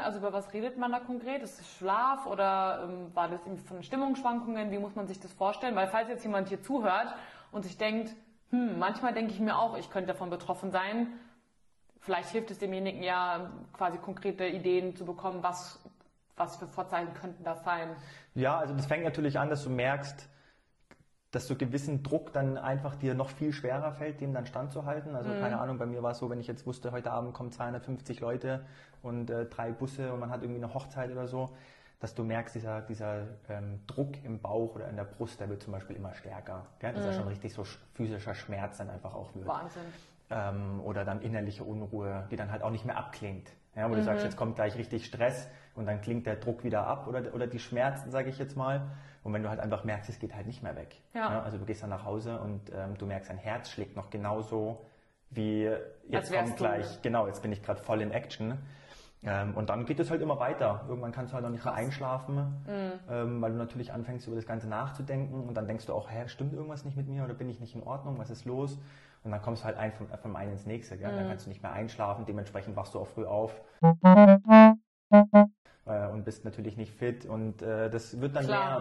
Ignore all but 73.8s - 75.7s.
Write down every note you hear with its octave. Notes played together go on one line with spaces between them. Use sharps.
E3
F#3
G#3
G3
A3
G#3
G#3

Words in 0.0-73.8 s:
Also über was redet man da konkret? Ist es Schlaf oder ähm, war das irgendwie von Stimmungsschwankungen? Wie muss man sich das vorstellen? Weil falls jetzt jemand hier zuhört und sich denkt, hm, manchmal denke ich mir auch, ich könnte davon betroffen sein. Vielleicht hilft es demjenigen ja, quasi konkrete Ideen zu bekommen, was, was für Vorzeichen könnten das sein? Ja, also das fängt natürlich an, dass du merkst, dass so gewissen Druck dann einfach dir noch viel schwerer fällt, dem dann standzuhalten. Also mhm. keine Ahnung, bei mir war es so, wenn ich jetzt wusste, heute Abend kommen 250 Leute und äh, drei Busse und man hat irgendwie eine Hochzeit oder so, dass du merkst, dieser, dieser ähm, Druck im Bauch oder in der Brust, der wird zum Beispiel immer stärker. Gell? Dass mhm. er schon richtig so physischer Schmerz dann einfach auch wird. Wahnsinn. Ähm, oder dann innerliche Unruhe, die dann halt auch nicht mehr abklingt. Ja, wo mhm. du sagst, jetzt kommt gleich richtig Stress und dann klingt der Druck wieder ab oder, oder die Schmerzen, sage ich jetzt mal. Und wenn du halt einfach merkst, es geht halt nicht mehr weg. Ja. ja also du gehst dann nach Hause und ähm, du merkst, dein Herz schlägt noch genauso wie jetzt kommt gleich, genau, jetzt bin ich gerade voll in Action. Ähm, und dann geht es halt immer weiter. Irgendwann kannst du halt noch nicht mehr einschlafen, mhm. ähm, weil du natürlich anfängst, über das Ganze nachzudenken und dann denkst du auch, hä, stimmt irgendwas nicht mit mir oder bin ich nicht in Ordnung, was ist los? Und dann kommst du halt ein vom, vom einen ins nächste, gell? Mhm. dann kannst du nicht mehr einschlafen, dementsprechend wachst du auch früh auf